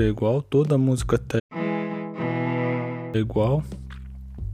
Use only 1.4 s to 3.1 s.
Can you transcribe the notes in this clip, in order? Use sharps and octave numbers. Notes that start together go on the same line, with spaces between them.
E3 G#3
B2 E3